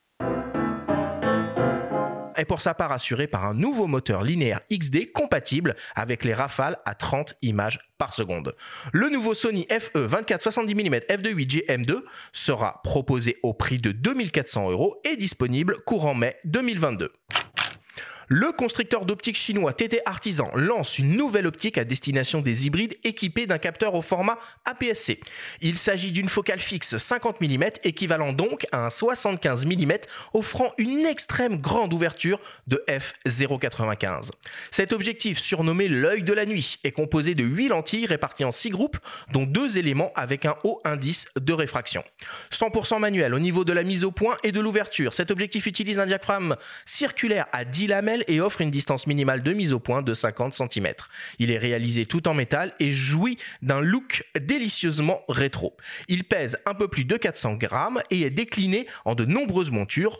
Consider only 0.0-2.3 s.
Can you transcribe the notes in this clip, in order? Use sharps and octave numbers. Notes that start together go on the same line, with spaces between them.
C2 C3 F3 B3 F4
E2 D3 A3 E4
F2 D3 G#3 D4
A2 E3 A3 C4
D2 C3 F3 B3 F4
D3 G#3 C4 F4 G#4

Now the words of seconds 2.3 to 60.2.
est pour sa part assurée par un nouveau moteur linéaire XD compatible avec les rafales à 30 images par seconde. Le nouveau Sony FE 24-70 mm f2.8 GM2 sera proposé au prix de 2400 euros et disponible courant mai 2022. Le constructeur d'optique chinois TT Artisan lance une nouvelle optique à destination des hybrides équipés d'un capteur au format APS-C. Il s'agit d'une focale fixe 50 mm équivalent donc à un 75 mm offrant une extrême grande ouverture de f0.95. Cet objectif surnommé l'œil de la nuit est composé de 8 lentilles réparties en 6 groupes dont deux éléments avec un haut indice de réfraction. 100% manuel au niveau de la mise au point et de l'ouverture. Cet objectif utilise un diaphragme circulaire à 10 lamelles et offre une distance minimale de mise au point de 50 cm. Il est réalisé tout en métal et jouit d'un look délicieusement rétro. Il pèse un peu plus de 400 grammes et est décliné en de nombreuses montures